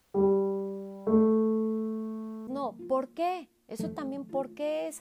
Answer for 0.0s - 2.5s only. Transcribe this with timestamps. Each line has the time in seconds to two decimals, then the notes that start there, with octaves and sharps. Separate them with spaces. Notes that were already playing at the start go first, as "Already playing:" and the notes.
0.14 G3
1.07 A3